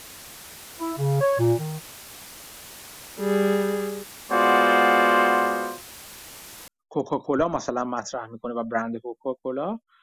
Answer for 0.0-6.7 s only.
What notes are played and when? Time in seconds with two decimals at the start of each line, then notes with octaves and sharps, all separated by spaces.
0.79 E4
0.98 C#3
1.21 C#5
1.39 A#2
1.59 D#3
3.19 G3 G#4
4.32 G#3 B3 F4 F#4 C5 D5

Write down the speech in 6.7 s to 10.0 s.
کوکاکولا مثلا مطرح می‌کنه و برند کوکاکولا